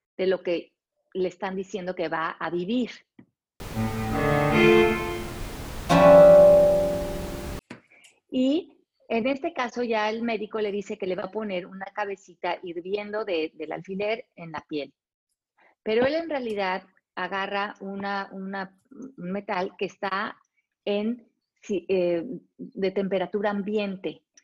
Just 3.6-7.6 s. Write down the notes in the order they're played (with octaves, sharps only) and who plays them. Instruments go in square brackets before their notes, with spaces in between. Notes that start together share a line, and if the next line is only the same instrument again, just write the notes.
[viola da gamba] A2
D3 D#3
A3 F4 A4
[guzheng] F3 G3 C#4 B4 D5 E5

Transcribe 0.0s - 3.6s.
de lo que le están diciendo que va a vivir.